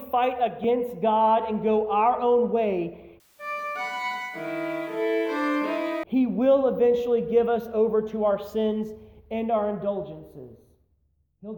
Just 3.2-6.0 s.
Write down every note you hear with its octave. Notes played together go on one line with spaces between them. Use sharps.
D5
F#5 B5
D#3 E4
E4 A4
D4 C5
D#4 E4